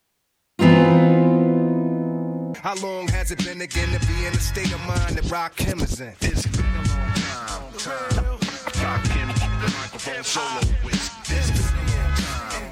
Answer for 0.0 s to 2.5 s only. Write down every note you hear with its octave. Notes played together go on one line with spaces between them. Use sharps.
E3 B3 C4 D#4 F4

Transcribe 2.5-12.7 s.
How long has it been again to be in the state of mind that Rakim is in? It's been a long time. time. Rockin' the microphone solo with. It's been a long time.